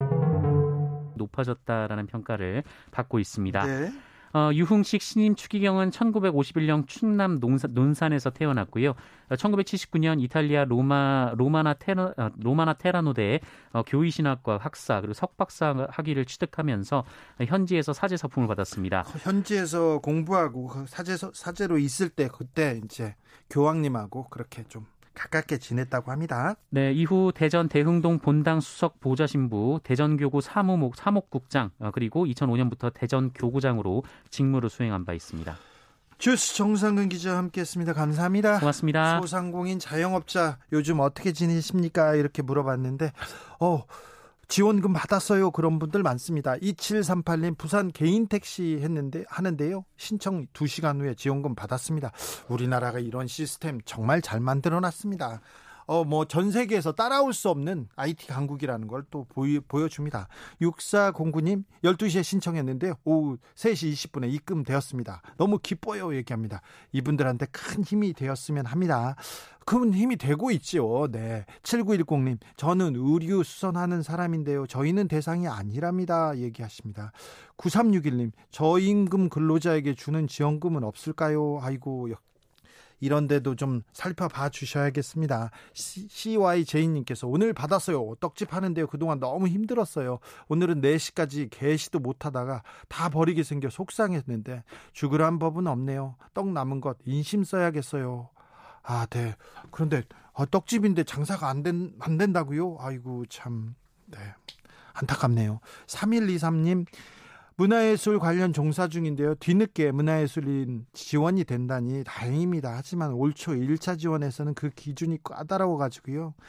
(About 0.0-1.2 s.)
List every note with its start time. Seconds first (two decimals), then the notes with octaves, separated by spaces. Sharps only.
0.01 C#3
0.11 E3
0.22 D#3
0.33 G2
0.43 D3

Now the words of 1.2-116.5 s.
높아졌다라는 평가를 받고 있습니다. 네. 어, 유흥식 신임 추기경은 1951년 충남 논산, 논산 에서 태어났고요. 1979년 이탈리아 로마 로마나 테라 어, 로마나 테라노대의 어, 교의신학과 학사 그리고 석박사 학위를 취득하면서 현지에서 사제 서품을 받았습니다. 현지에서 공부하고 사제 사제로 있을 때 그때 이제 교황님하고 그렇게 좀 가깝게 지냈다고 합니다. 네, 이후 대전 대흥동 본당 수석 보좌신부, 대전교구 사무목 사목국장, 어, 그리고 2005년부터 대전 교구장으로 직무를 수행한 바 있습니다. 주스 정상근 기자 함께했습니다. 감사합니다. 고맙습니다. 소상공인 자영업자 요즘 어떻게 지내십니까? 이렇게 물어봤는데, 어. 지원금 받았어요. 그런 분들 많습니다. 2738님 부산 개인 택시 했는데 하는데요. 신청 2시간 후에 지원금 받았습니다. 우리나라가 이런 시스템 정말 잘 만들어 놨습니다. 어, 뭐, 전 세계에서 따라올 수 없는 IT 강국이라는 걸 또 보여줍니다. 6409님, 12시에 신청했는데요. 오후 3시 20분에 입금되었습니다. 너무 기뻐요. 얘기합니다. 이분들한테 큰 힘이 되었으면 합니다. 큰 힘이 되고 있죠. 네. 7910님, 저는 의류 수선하는 사람인데요. 저희는 대상이 아니랍니다. 얘기하십니다. 9361님, 저임금 근로자에게 주는 지원금은 없을까요? 아이고, 이런데도 좀 살펴봐 주셔야겠습니다. CYJ님께서 오늘 받았어요. 떡집 하는데요. 그동안 너무 힘들었어요. 오늘은 4시까지 개시도 못하다가 다 버리게 생겨 속상했는데 죽으란 법은 없네요. 떡 남은 것 인심 써야겠어요. 아, 네. 그런데 어, 떡집인데 장사가 안, 된, 안 된다고요? 아이고 참. 네. 안타깝네요. 3123님 문화예술 관련 종사 중인데요. 뒤늦게 문화예술인 지원이 된다니 다행입니다. 하지만 올 초 1차 지원에서는 그 기준이 까다로워 가지고요.